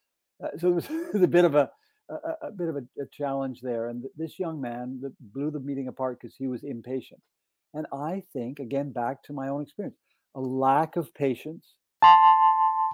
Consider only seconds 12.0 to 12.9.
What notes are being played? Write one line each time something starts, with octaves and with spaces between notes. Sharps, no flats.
A5 C6